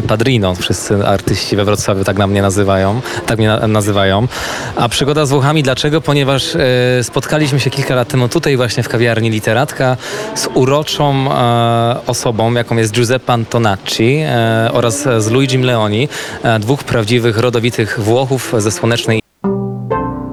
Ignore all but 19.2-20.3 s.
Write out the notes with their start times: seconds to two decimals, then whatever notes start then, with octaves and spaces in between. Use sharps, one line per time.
19.44 B1 G3
19.91 A#1 F2 D3 A4 C5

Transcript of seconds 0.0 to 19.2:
Padrino. Wszyscy artyści we Wrocławiu tak na mnie nazywają. Tak mnie na, nazywają. A przygoda z Włochami dlaczego? Ponieważ e, spotkaliśmy się kilka lat temu tutaj właśnie w kawiarni Literatka z uroczą e, osobą, jaką jest Giuseppe Antonacci e, oraz z Luigim Leoni, e, dwóch prawdziwych, rodowitych Włochów ze słonecznej